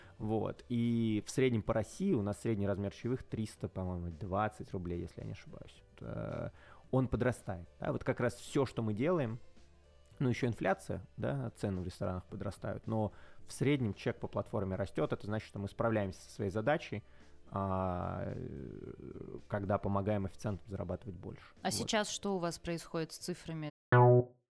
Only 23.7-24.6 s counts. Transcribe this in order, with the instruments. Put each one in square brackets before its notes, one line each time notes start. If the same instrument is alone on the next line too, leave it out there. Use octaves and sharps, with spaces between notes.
[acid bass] B2